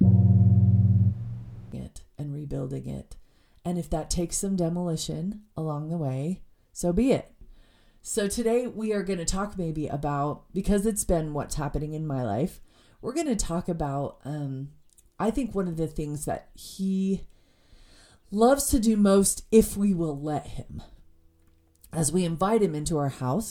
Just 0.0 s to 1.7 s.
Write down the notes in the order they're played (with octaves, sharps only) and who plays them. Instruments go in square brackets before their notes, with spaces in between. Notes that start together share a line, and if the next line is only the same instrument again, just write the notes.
[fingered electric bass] G2 A#2 F#3